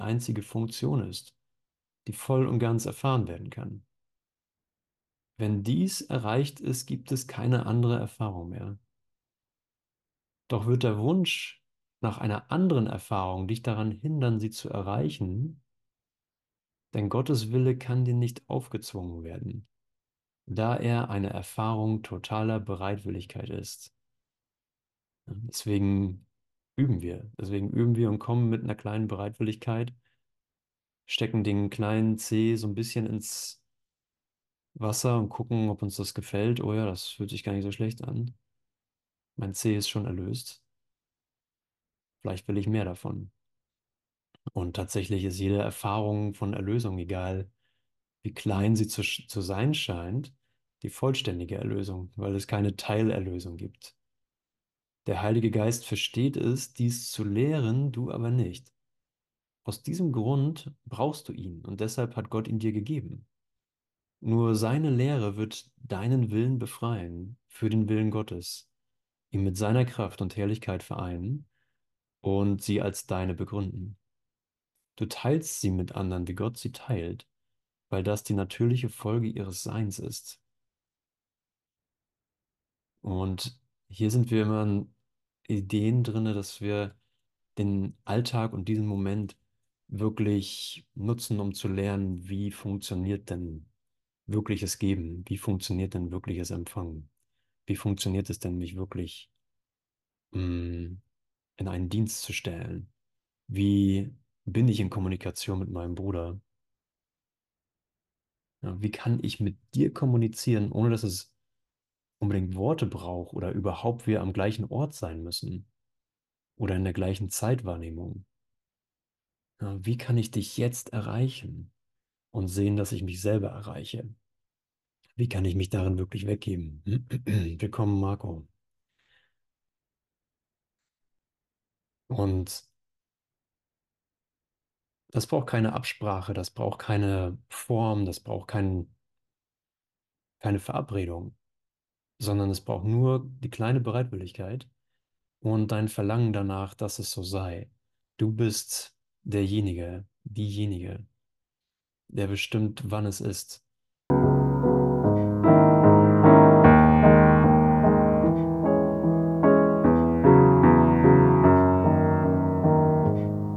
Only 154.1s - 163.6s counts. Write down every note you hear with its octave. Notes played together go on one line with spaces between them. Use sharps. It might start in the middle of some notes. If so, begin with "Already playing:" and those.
Already playing: C#2 C#3 F#3 B3
C#2
C#3 F#3 B3
G#2
D#3 A#3 C#4 E4
G#2
D#3 A#3 C#4 E4
D#2
D#3 G#3
D#2
D#3 G#3
E3
G#3 C#4 G#4 C#5
E3
G#3 C#4 G#4 C#5
E2
C#3 F#3
E2
C#3 F#3
F#2
D#3 A#3
F#2
D#3 A#3
G#2